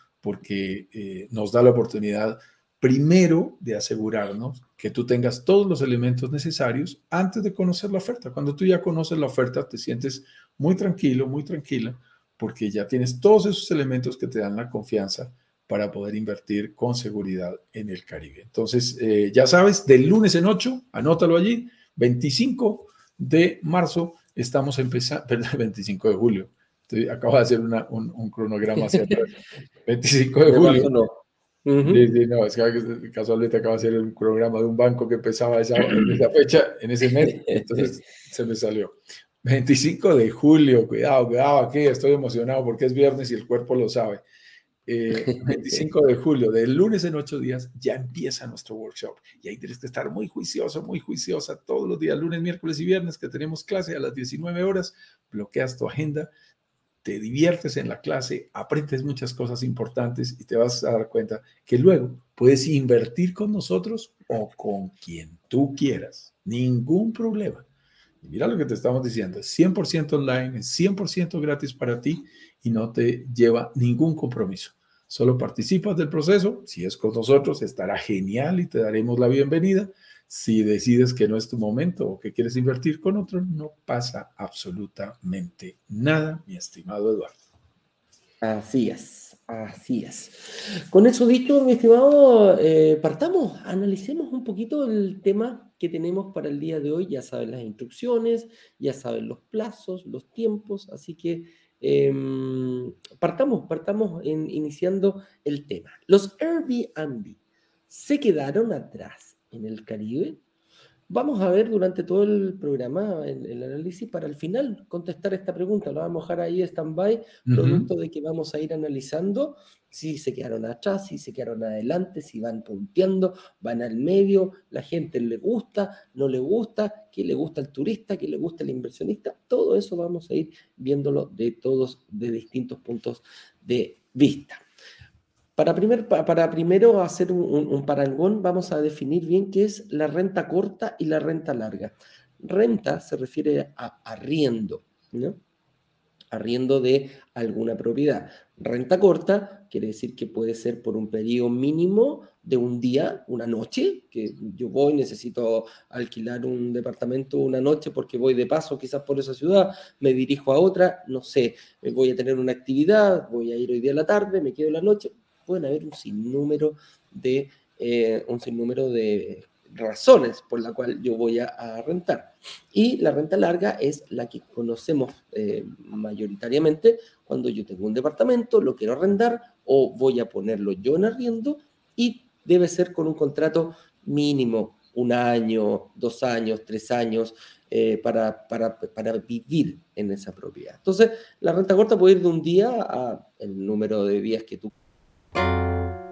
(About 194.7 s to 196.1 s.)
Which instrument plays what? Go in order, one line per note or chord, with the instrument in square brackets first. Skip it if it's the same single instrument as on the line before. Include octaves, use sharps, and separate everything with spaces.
[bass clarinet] F2 [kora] F#3 F4 D5